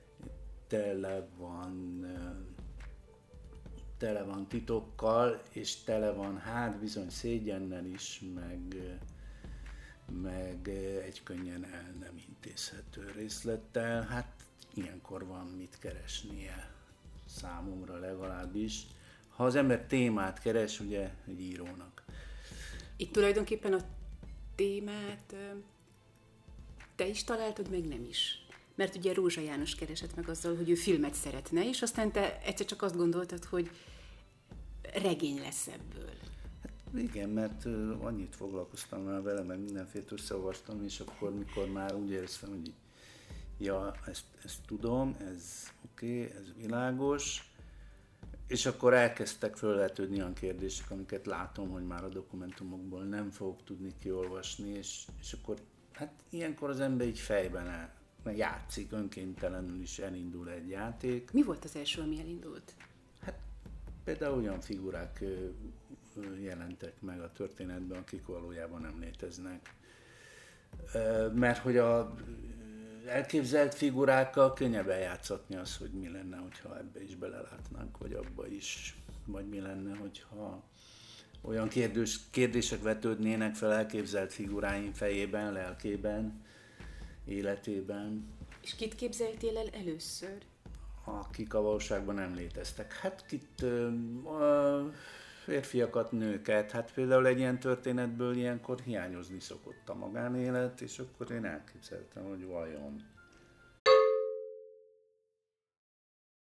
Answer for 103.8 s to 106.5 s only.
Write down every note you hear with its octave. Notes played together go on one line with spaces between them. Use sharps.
A4 C5 C#6 D#6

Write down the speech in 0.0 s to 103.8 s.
tele van tele van titokkal, és tele van hát bizony szégyennel is, meg, meg egy könnyen el nem intézhető részlettel. Hát ilyenkor van mit keresnie számomra legalábbis. Ha az ember témát keres, ugye egy írónak. Itt tulajdonképpen a témát te is találtad, meg nem is mert ugye Rózsa János keresett meg azzal, hogy ő filmet szeretne, és aztán te egyszer csak azt gondoltad, hogy regény lesz ebből. Hát igen, mert annyit foglalkoztam már vele, meg mindenféle összeolvastam, és akkor, mikor már úgy éreztem, hogy ja, ezt, ezt tudom, ez oké, okay, ez világos, és akkor elkezdtek fölvetődni olyan kérdések, amiket látom, hogy már a dokumentumokból nem fogok tudni kiolvasni, és, és akkor hát ilyenkor az ember így fejben el, meg játszik, önkéntelenül is elindul egy játék. Mi volt az első, ami elindult? Hát például olyan figurák jelentek meg a történetben, akik valójában nem léteznek. Mert hogy a elképzelt figurákkal könnyebb eljátszatni az, hogy mi lenne, hogyha ebbe is belelátnánk, vagy abba is, vagy mi lenne, hogyha olyan kérdés, kérdések vetődnének fel elképzelt figuráim fejében, lelkében, életében. És kit képzeltél el először? Akik a valóságban nem léteztek. Hát kit, a férfiakat, nőket, hát például egy ilyen történetből ilyenkor hiányozni szokott a magánélet, és akkor én elképzeltem, hogy vajon